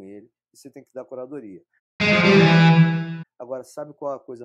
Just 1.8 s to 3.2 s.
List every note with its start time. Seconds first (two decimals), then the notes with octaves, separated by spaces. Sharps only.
2.01 G#3
2.13 F3
2.25 G3
2.37 E3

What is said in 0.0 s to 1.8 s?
ele e você tem que dar curadoria.